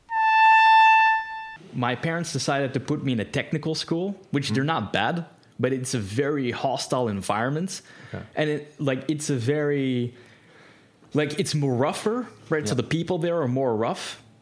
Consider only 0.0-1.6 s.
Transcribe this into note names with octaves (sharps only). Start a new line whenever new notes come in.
A5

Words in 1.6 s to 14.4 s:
my parents decided to put me in a technical school, which they're mm-hmm. not bad, but it's a very hostile environment, Okay. and it like it's a very, like it's more rougher, right? So the people there are more rough.